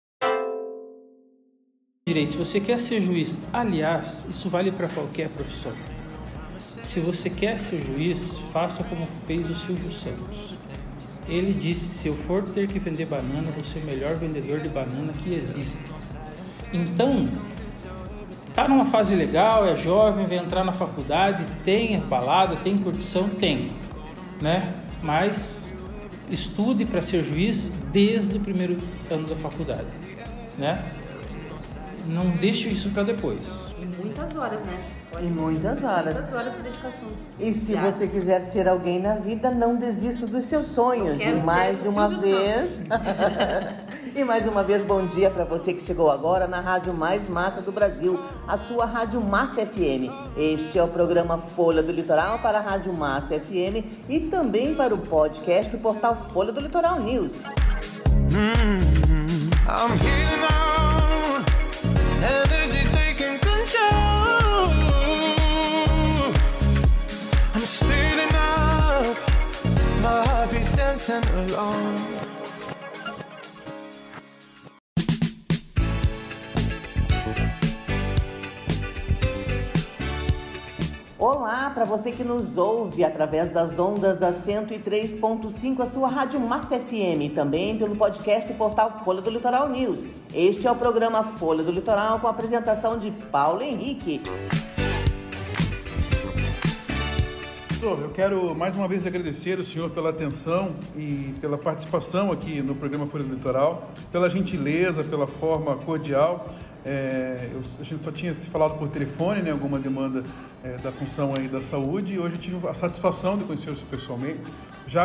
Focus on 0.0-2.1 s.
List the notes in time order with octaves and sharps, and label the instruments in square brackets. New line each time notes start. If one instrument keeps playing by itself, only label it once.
[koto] A3 B3 C4 F4 G4 C5